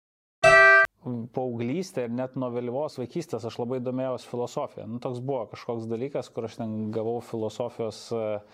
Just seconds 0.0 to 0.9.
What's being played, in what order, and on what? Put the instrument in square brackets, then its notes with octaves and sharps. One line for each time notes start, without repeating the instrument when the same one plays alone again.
[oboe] G4 [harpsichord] E5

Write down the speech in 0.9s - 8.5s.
paauglystę ir net nuo vėlyvos vaikystės aš labai domėjausi filosofiją. Nu, toks buvo kažkoks dalykas, kur aš ten gavau filosofijos e,